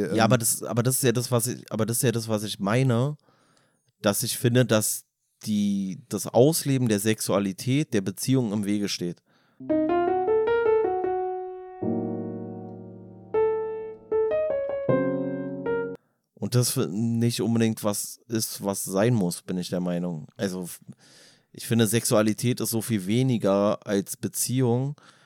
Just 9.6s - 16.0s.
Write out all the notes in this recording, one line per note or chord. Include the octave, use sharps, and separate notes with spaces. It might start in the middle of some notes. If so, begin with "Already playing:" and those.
Already playing: C3
D#4
F4
F#4
A4
A#4
A4
F#4
F#4
A2 F#3 A#3 D#4
A4
A4
D#5
C#5
C#5
C#3 F#3 C4 C5
A#4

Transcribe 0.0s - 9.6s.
Ähm, ja, aber das, aber das ist ja das, was ich, aber das ist ja das, was ich meine, dass ich finde, dass die, das Ausleben der Sexualität der Beziehung im Wege steht.